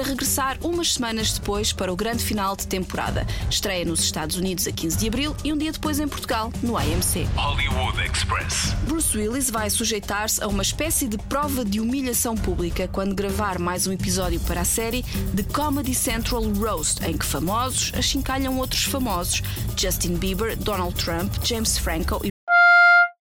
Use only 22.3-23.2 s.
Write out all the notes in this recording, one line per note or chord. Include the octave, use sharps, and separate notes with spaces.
F5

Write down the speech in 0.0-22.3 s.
regressar umas semanas depois para o grande final de temporada. Estreia nos Estados Unidos a 15 de abril e um dia depois em Portugal, no AMC. Hollywood Express. Bruce Willis vai sujeitar-se a uma espécie de prova de humilhação pública quando gravar mais um episódio para a série The Comedy Central Roast, em que famosos achincalham outros famosos. Justin Bieber, Donald Trump, James Franco e